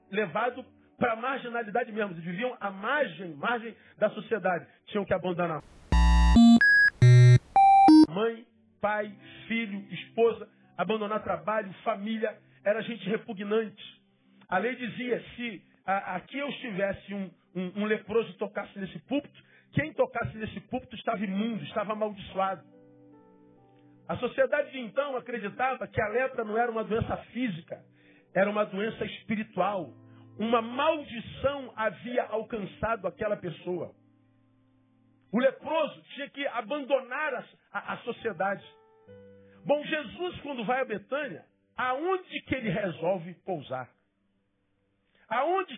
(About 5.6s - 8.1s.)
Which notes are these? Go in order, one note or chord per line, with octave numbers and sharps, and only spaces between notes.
A#1
A#3
G#6
B2
G5
D#4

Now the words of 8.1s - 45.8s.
mãe, pai, filho, esposa, abandonar trabalho, família. Era gente repugnante. A lei dizia, se aqui eu estivesse um, um, um leproso tocasse nesse púlpito, quem tocasse nesse púlpito estava imundo, estava amaldiçoado. A sociedade de então acreditava que a lepra não era uma doença física, era uma doença espiritual. Uma maldição havia alcançado aquela pessoa. O leproso tinha que abandonar a, a, a sociedade. Bom, Jesus, quando vai a Betânia, aonde que ele resolve pousar? Aonde